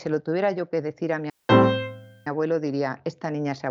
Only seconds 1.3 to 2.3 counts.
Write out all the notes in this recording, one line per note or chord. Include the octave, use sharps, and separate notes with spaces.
A2 G3 C4 C5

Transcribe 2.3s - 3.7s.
abuelo, diría, esta niña se ha